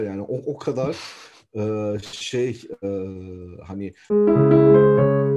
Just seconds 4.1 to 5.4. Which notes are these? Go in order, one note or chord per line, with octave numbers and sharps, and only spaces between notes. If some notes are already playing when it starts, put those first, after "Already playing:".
Already playing: G#3
E4
C#3
E4
G#3
C5
C#3 C#5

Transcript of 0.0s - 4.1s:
yani. O, o kadar eee, şey eee, hani